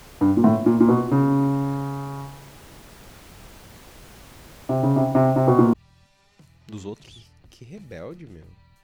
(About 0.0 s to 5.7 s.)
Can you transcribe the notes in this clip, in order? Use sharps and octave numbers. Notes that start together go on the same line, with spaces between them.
G2
A#2
A2
A#2
A#2
B2
C#3
C3
C#3
C3
C3
C3
B2
A#2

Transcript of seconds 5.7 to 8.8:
Dos outros. Que rebelde, meu.